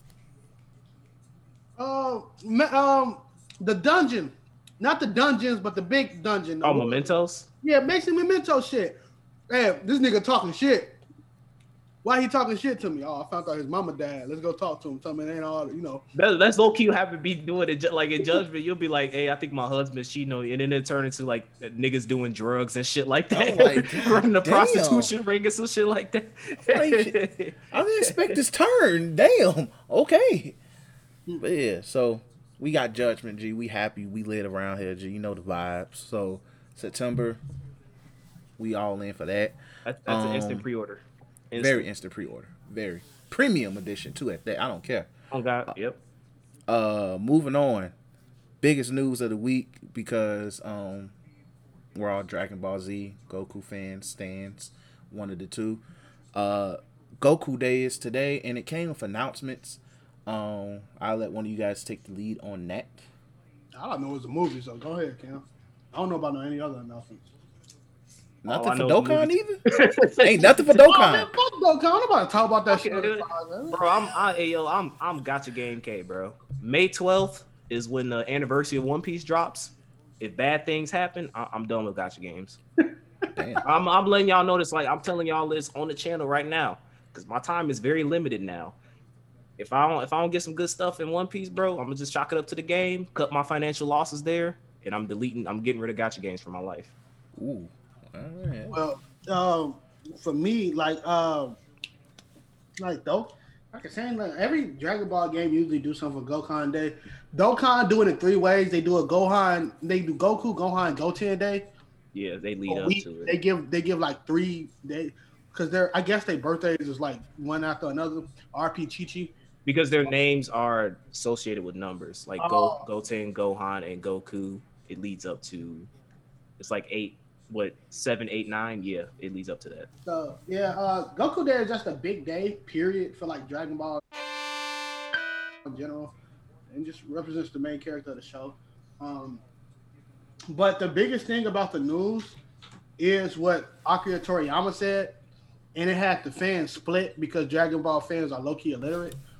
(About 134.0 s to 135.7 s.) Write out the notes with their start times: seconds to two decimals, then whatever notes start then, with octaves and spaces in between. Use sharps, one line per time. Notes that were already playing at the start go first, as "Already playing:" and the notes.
134.14 D4 C5 D5
135.14 E4 D#5 F#6 G6